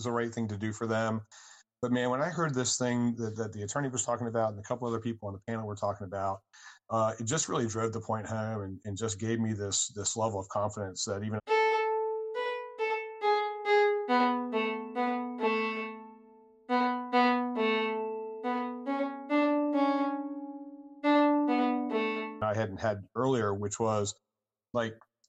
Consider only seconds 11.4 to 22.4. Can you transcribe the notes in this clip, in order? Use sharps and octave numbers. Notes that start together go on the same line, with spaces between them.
A4
B4
A4
G#4
G#4
B3
A3
B3
A3
B3
B3
A3
B3
C#4
D4
C#4
D4
B3
A3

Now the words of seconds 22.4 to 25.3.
i hadn't had earlier which was like